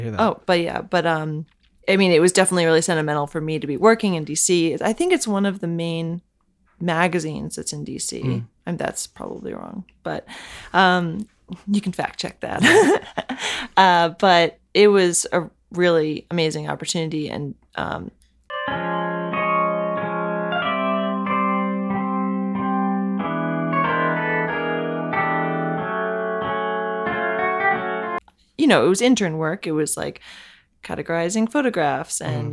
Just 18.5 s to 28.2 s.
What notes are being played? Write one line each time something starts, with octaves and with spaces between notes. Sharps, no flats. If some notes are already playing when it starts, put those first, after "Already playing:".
Already playing: C5 D5
F3 G#3 C#4
F3 G#3 C#4 C#5 D#5
F3 G#3 C#4
F5
G3 C4 D5 E5
G3 C4 C5 D5
G3
C4
G3 C4
E3 G#3 B3 D4
C#5
E3 G#3 B3 D4 A#4 C5
A4 B4
E3 G#3 B3 D4 G#4 A#4
E3 G#3 B3 D4 G4 A4
F#3 A3 C#4
F#3 A3 C#4
F#3 A3 C#4 F4
F#4
G4
F#3 A3 C#4 F#4
F4